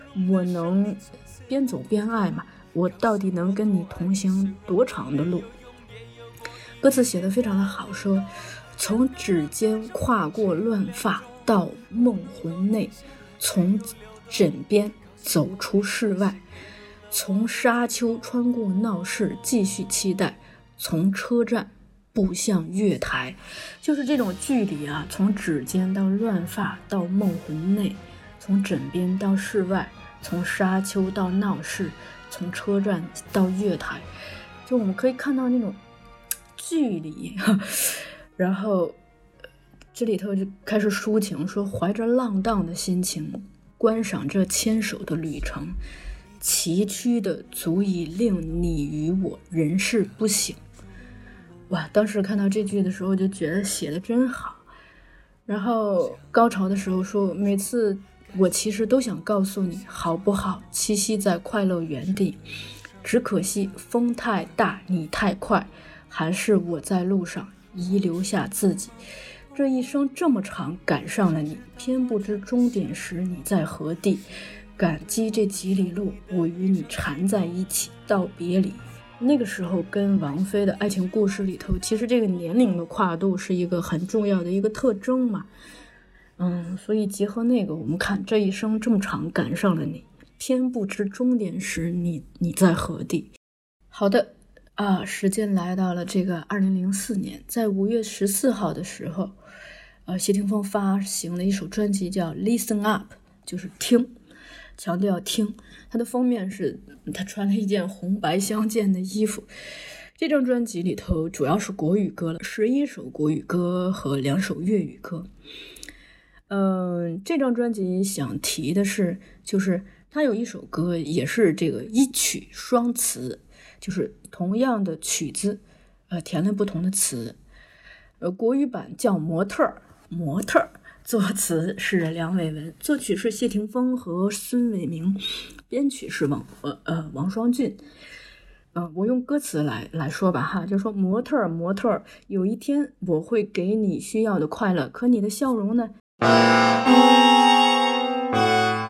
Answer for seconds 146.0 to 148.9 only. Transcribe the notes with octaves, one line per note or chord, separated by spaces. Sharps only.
A#2 E3 G#3 C4 E5
B3 C4 G#4 A#5 C#6
A2 F#4